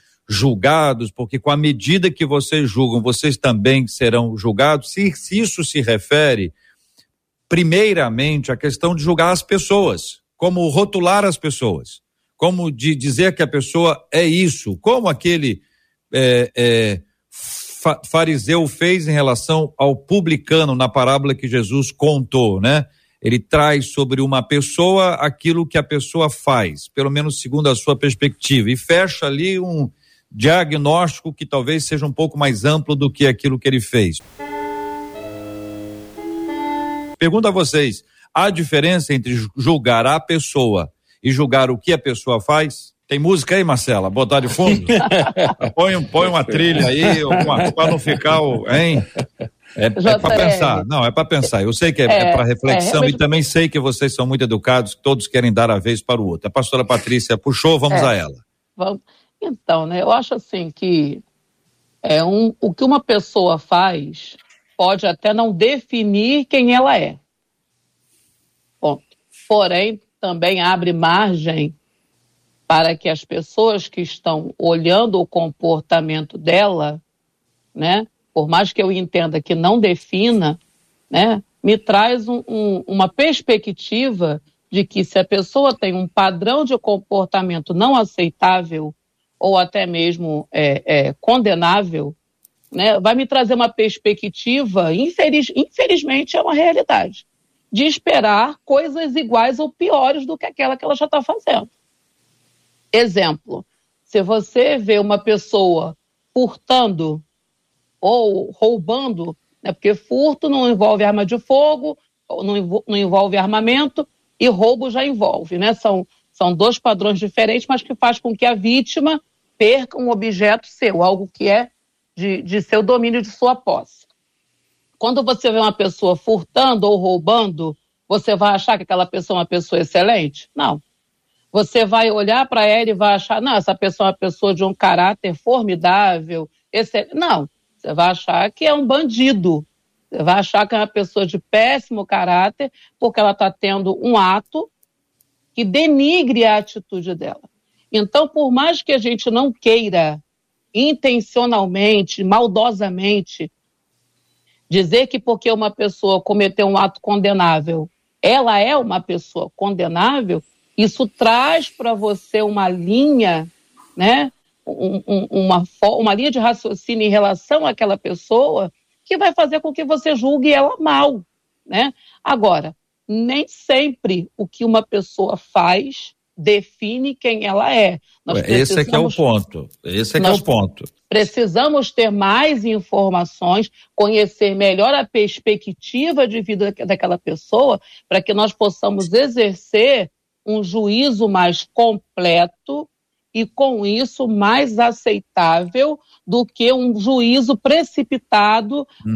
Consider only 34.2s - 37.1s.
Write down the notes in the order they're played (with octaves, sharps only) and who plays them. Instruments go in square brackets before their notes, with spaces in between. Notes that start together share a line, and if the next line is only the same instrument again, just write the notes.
[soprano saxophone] D4 [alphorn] G#4
[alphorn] G#2 [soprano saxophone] E5
[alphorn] E4 [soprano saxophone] G#4
[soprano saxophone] D4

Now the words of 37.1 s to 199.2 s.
Pergunto a vocês: Há diferença entre julgar a pessoa e julgar o que a pessoa faz? Tem música aí, Marcela? Botar de fundo? põe, põe uma trilha aí, para não ficar o. Hein? É, é para pensar, não, é para pensar. Eu sei que é, é, é para reflexão é, e também sei que vocês são muito educados, todos querem dar a vez para o outro. A pastora Patrícia puxou, vamos é. a ela. Vamos. Então, né, eu acho assim que é um, o que uma pessoa faz pode até não definir quem ela é. Porém, também abre margem para que as pessoas que estão olhando o comportamento dela, né, por mais que eu entenda que não defina, né, me traz um, um, uma perspectiva de que se a pessoa tem um padrão de comportamento não aceitável ou até mesmo é, é, condenável, né, vai me trazer uma perspectiva, infeliz, infelizmente é uma realidade, de esperar coisas iguais ou piores do que aquela que ela já está fazendo. Exemplo, se você vê uma pessoa furtando ou roubando, né, porque furto não envolve arma de fogo, não, não envolve armamento, e roubo já envolve, né? São, são dois padrões diferentes, mas que faz com que a vítima perca um objeto seu, algo que é de, de seu domínio, de sua posse. Quando você vê uma pessoa furtando ou roubando, você vai achar que aquela pessoa é uma pessoa excelente? Não. Você vai olhar para ela e vai achar, não, essa pessoa é uma pessoa de um caráter formidável, excelente. Não, você vai achar que é um bandido. Você vai achar que é uma pessoa de péssimo caráter, porque ela está tendo um ato que denigre a atitude dela. Então, por mais que a gente não queira intencionalmente, maldosamente, dizer que porque uma pessoa cometeu um ato condenável, ela é uma pessoa condenável, isso traz para você uma linha, né? Um, um, uma, uma linha de raciocínio em relação àquela pessoa que vai fazer com que você julgue ela mal, né? Agora, nem sempre o que uma pessoa faz define quem ela é. Nós Esse é que é o ponto. Esse é que é o ponto. Precisamos ter mais informações, conhecer melhor a perspectiva de vida daquela pessoa, para que nós possamos exercer um juízo mais completo e, com isso, mais aceitável do que um juízo precipitado uhum.